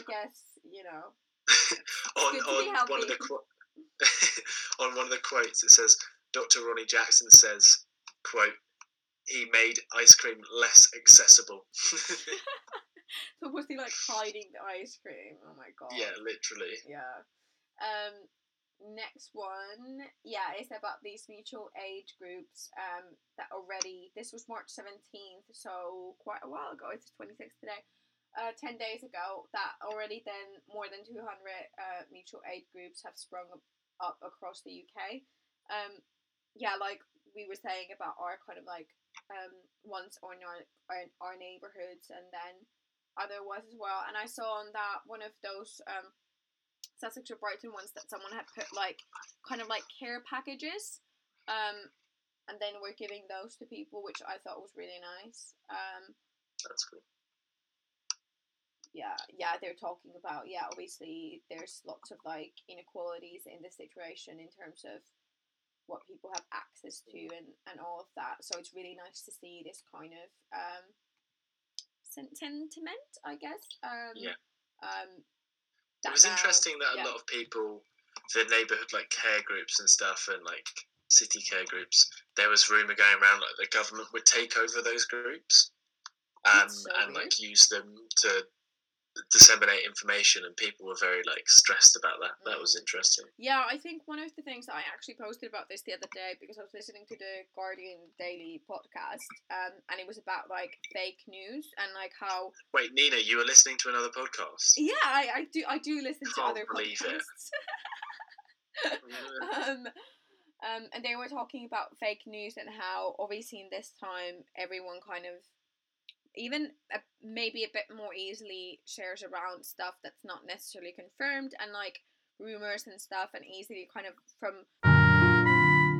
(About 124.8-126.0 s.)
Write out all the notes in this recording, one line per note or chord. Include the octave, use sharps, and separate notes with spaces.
F#2 A#2 D3 A#4
F4
C4 B5 C7